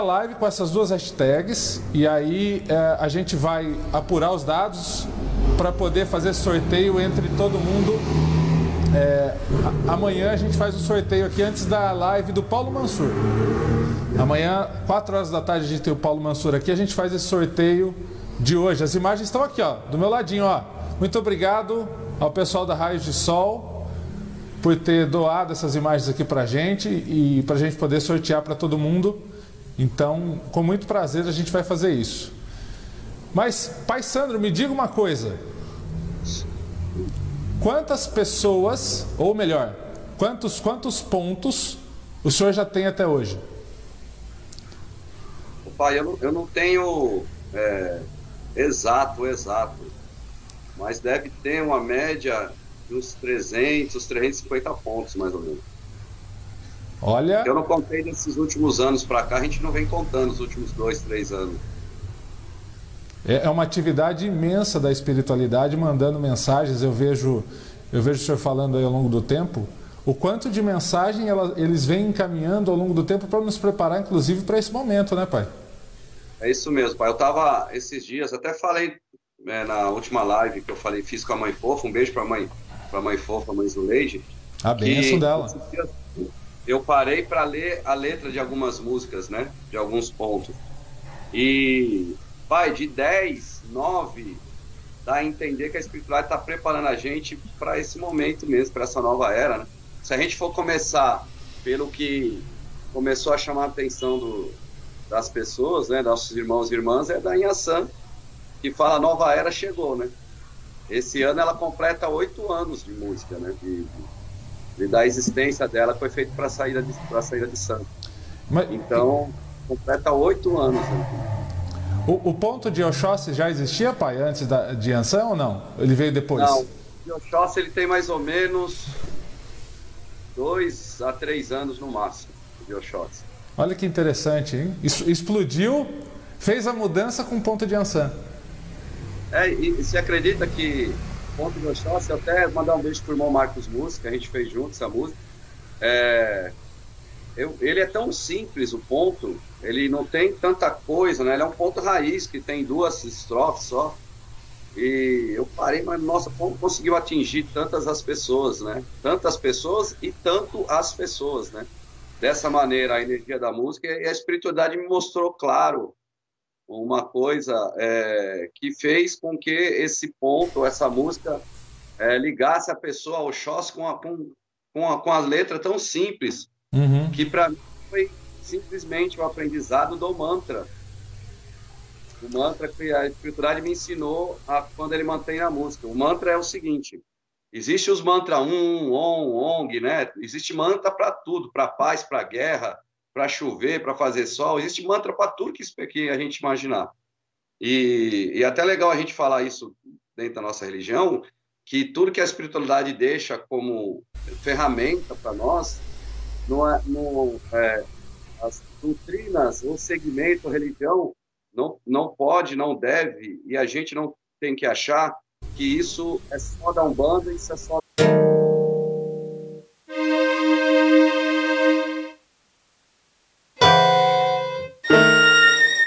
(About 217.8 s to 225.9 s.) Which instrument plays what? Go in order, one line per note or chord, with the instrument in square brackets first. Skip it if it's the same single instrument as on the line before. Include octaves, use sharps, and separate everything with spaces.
[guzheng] D#3 F#3 G3 A3
[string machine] D#4 C5
[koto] C#3 E3 G4 [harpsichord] B4 [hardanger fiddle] C5 [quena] F#5
[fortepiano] D#3 A3 [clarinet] F6 [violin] A#6